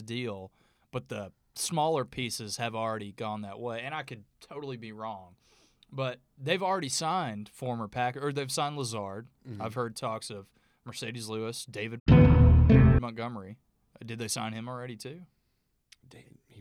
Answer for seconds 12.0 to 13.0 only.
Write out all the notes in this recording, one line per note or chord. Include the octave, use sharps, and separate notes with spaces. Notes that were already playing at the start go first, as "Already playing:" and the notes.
A1 D2 A2 B3
D#1
F1 C3 A3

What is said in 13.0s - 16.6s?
Montgomery. Did they sign him already too? He